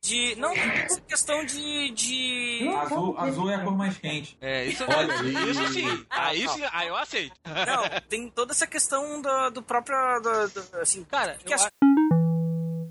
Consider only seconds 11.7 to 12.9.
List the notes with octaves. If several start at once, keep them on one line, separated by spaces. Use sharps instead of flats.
C#4
D#4
E3